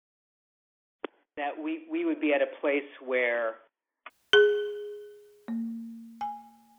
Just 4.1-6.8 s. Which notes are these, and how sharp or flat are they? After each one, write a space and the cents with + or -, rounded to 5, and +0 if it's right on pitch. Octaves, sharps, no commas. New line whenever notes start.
G#4 -5
A#3 -35
G#5 -10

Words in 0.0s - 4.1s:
that we we would be at a place where